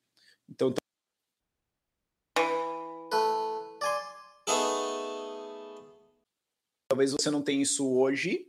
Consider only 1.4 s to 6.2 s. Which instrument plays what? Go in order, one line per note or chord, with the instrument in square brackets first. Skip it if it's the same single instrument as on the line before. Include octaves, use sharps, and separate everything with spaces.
[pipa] E3
[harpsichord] A3 B4
D5 G#5 C6
A3 B3 D#4 G#4 A4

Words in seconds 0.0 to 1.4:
Então,